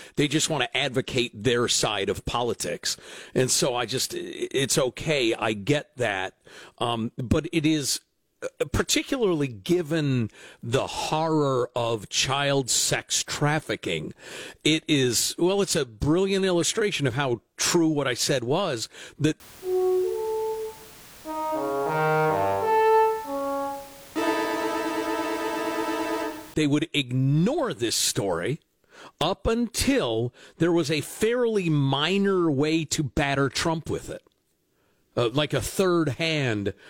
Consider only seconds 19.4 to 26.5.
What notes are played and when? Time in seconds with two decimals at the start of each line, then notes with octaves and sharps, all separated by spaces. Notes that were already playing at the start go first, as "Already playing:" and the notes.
19.63 F#4
20.05 A4
21.26 D#4
21.54 C#3
21.86 D#3
22.28 G2
22.62 A4
23.25 C#4
24.16 D#4 E4 A4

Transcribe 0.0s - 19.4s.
They just want to advocate their side of politics. And so I just, it's okay. I get that. Um, but it is, particularly given the horror of child sex trafficking, it is, well, it's a brilliant illustration of how true what I said was that